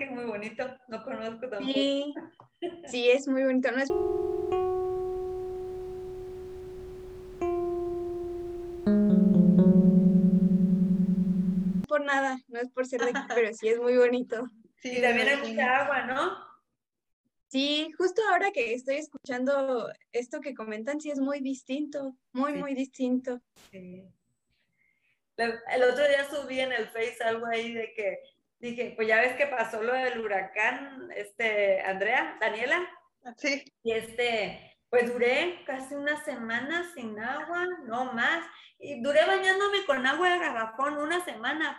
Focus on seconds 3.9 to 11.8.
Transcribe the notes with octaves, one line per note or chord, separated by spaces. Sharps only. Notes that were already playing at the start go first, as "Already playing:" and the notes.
Already playing: F4 F#4 G#4
F#4
F4
G#3
F#3
F3
F#3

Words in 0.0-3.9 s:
que es muy bonito, no conozco tampoco. Sí, sí, es muy bonito, no es